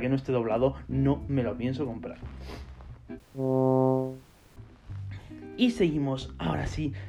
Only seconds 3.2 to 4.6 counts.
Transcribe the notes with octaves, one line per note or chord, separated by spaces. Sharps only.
C3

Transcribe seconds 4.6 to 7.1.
Y seguimos ahora sí